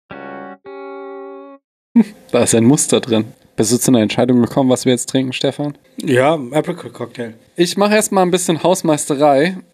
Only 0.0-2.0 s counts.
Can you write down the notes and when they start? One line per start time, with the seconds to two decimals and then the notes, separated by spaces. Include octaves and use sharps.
0.11 C#2 G3 C#4 F#4
0.66 C#4 G4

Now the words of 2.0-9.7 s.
da ist ein Muster drin. Bist du zu einer Entscheidung gekommen, was wir jetzt trinken, Stefan? Ja, Apricot Cocktail. Ich mache erstmal ein bisschen Hausmeisterei,